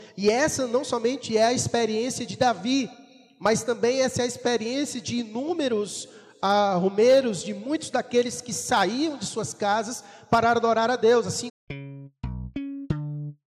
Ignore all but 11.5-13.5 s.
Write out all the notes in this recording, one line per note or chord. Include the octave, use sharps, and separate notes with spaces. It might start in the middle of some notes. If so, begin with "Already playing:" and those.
C#3
B1
C#4
D3